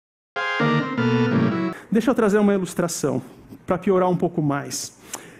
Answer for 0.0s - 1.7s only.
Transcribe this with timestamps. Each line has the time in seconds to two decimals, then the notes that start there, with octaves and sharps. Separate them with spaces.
0.36 G#4 C5 F5 G5
0.60 D3 D#3 A#3 D4 A#4
0.81 C4
0.98 B2 A#3 B3 A4 F6
1.31 A2 C#3 E3 G3 A#3
1.51 F#3 E4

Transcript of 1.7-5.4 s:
deixa eu trazer uma ilustração para piorar um pouco mais.